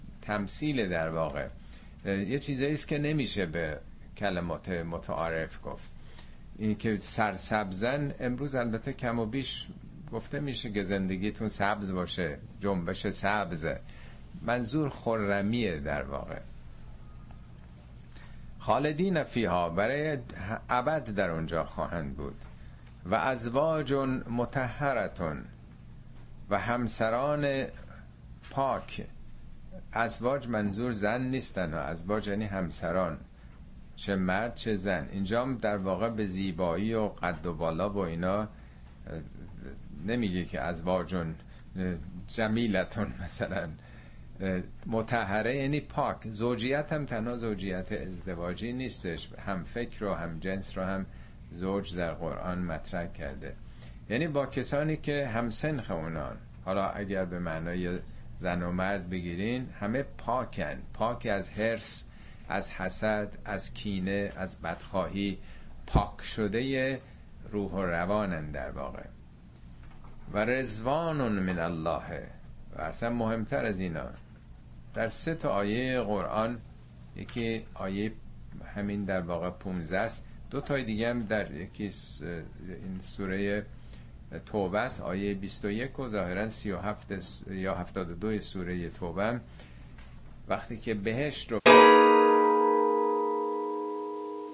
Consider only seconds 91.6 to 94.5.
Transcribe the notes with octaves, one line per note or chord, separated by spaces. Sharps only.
A#3 D#4 G#4 A#4 B4